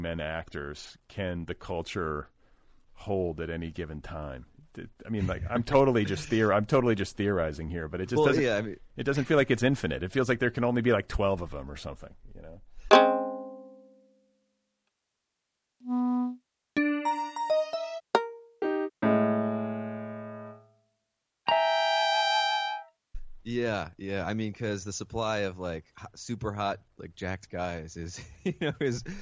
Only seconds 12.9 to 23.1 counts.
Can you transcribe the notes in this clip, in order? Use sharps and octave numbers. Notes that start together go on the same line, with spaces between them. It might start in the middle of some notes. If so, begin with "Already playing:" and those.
G#3 C4 C#4
B3
D4
A#5
A#5
D#5
E5
A#4
D#4 G4
A2 G#3
E5 G5 G#5 A#5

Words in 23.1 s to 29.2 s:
Yeah, yeah. I mean, because the supply of like super hot, like jacked guys is, you know, is